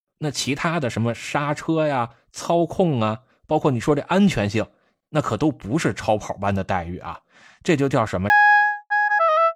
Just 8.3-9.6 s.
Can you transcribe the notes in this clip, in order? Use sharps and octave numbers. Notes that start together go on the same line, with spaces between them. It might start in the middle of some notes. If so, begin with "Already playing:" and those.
Already playing: G#5
G#5
G#5
E5
D#5
E5